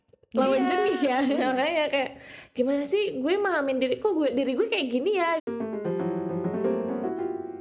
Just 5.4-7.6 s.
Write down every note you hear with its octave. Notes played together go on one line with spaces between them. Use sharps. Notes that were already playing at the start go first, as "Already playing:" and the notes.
A#3
A3
G#3
F3 G3
E3 F#3
F3 G3
F#3 G#3
G3 A3
A#3 C4
B3 C#4
E4 F#4
F4 G4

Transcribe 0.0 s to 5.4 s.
lawan Iya. jenis ya. Nah, makanya kayak gimana sih? Gue mahamin diri kok gue diri gue kayak gini ya?